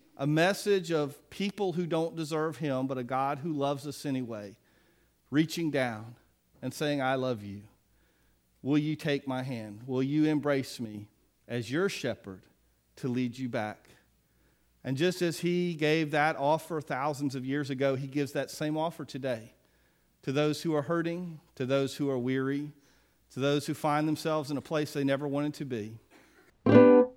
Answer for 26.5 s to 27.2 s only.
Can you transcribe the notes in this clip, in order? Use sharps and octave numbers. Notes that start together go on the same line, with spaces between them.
B3 C4 D4 G4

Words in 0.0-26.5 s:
a message of people who don't deserve Him, but a God who loves us anyway, reaching down and saying, I love you. Will you take my hand? Will you embrace me as your shepherd to lead you back? And just as he gave that offer thousands of years ago, he gives that same offer today to those who are hurting, to those who are weary, to those who find themselves in a place they never wanted to be.